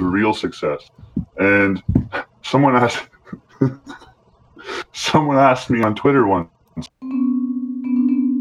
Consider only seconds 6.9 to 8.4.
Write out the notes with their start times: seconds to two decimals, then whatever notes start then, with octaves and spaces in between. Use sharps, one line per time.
7.02 C4
7.11 B3 C#4
7.84 B3 C#4
7.96 C4 D4
8.09 B3 C#4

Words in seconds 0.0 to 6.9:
the real success. And someone asked someone asked me on Twitter once,